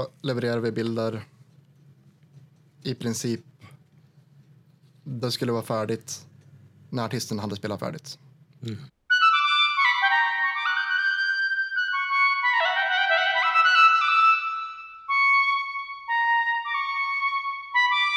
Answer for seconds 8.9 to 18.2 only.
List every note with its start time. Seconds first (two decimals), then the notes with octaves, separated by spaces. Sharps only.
9.09 F#6
9.21 E6
9.32 D6
9.42 D6
9.76 C#6
9.84 B5
10.01 G5
10.10 A#5
10.42 C#6
10.54 D6
10.65 F#6
10.76 G6
10.87 F#6
10.98 G6
11.75 F#6
11.92 C#6
12.09 C#6
12.42 B5
12.53 A#5
12.60 E5
12.65 F#5
12.75 G5
12.88 F#5
12.97 G5
13.09 E5
13.17 F#5
13.26 G5
13.34 B5
13.42 E6
13.52 E6
13.63 F#6
13.75 E6
13.92 E6
14.01 D6
14.08 E6
15.08 C#6
16.07 A#5
16.64 D6
16.74 C#6
17.73 B5
17.90 D6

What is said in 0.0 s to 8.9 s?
levererer vi bilder i prinsipp Det skulle være ferdig når artisten hadde spilt ferdig.